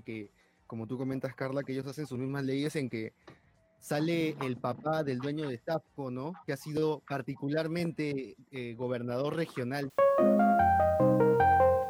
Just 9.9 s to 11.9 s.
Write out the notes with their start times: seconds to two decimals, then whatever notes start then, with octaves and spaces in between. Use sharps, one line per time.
9.99 C#5
10.18 G#3 C4 F4 D#5
10.39 F5
10.59 F2 G5
10.80 D#5
11.00 C3 G3 C4 D#4 C5
11.20 A#4
11.40 F2 G5
11.60 C5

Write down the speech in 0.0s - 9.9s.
que, como tú comentas, Carla, que ellos hacen sus mismas leyes en que sale el papá del dueño de Stafco, ¿no? Que ha sido particularmente eh, gobernador regional